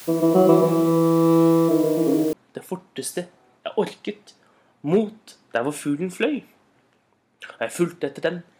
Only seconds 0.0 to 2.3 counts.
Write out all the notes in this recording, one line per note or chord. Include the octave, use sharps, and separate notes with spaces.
E3
E3
F#3
E3
E3
D#3
D#3
E3
C#3
D#3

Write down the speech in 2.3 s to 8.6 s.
det forteste jeg orket mot der hvor fuglen fløy. Og jeg fulgte etter den